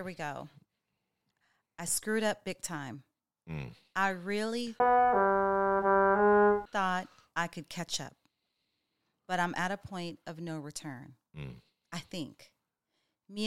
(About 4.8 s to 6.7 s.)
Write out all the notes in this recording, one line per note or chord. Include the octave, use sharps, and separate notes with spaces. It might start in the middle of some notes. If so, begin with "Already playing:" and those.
Already playing: B3
G3
G3
G#3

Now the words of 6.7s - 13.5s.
thought I could catch up, but I'm at a point of no return. Mm. I think. Me